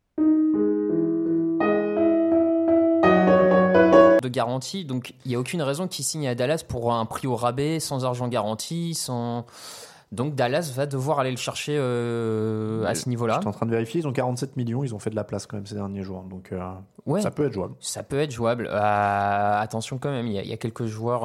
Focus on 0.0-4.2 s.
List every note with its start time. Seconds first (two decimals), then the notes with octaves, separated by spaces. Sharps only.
0.18 D#4
0.54 G#3
0.89 E3
1.26 E3
1.60 G#3 D#5
1.97 E4
2.32 E4
2.68 E4
3.03 F#3 D#5
3.27 C#5
3.39 F#3
3.51 C#5
3.74 E4 B4
3.93 C#5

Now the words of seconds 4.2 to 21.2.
de garantie. Donc, il n'y a aucune raison qu'il signe à Dallas pour un prix au rabais, sans argent garanti, sans. Donc, Dallas va devoir aller le chercher euh, à ce niveau-là. J'étais en train de vérifier, ils ont 47 millions, ils ont fait de la place quand même ces derniers jours. Donc euh, Ouais. ça peut être jouable. Ça peut être jouable. Euh, attention quand même, il y, a, il y a quelques joueurs.